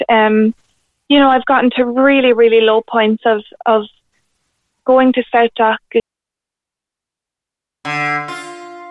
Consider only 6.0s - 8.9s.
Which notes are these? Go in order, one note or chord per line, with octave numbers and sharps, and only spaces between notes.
D3
F4